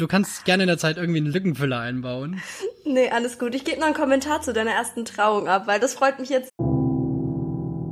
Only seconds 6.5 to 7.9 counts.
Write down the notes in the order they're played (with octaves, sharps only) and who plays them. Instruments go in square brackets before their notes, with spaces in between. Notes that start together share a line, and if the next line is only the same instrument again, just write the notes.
[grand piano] E1 D2 C3 E3